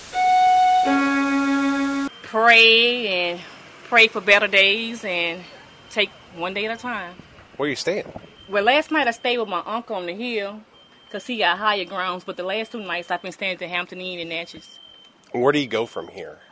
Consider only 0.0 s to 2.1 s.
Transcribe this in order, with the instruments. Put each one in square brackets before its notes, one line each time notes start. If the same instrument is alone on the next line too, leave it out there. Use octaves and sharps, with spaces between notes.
[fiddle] F#5
C#4